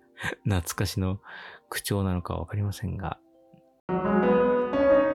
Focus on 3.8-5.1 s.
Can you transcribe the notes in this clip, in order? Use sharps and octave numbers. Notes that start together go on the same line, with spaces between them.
F#3
G#3
B3
C#4
D#4